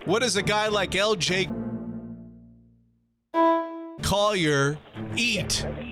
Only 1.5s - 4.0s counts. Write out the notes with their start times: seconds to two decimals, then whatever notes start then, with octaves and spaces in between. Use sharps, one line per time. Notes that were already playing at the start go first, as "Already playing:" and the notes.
Already playing: A#1 A#2 F3 A3
3.34 E4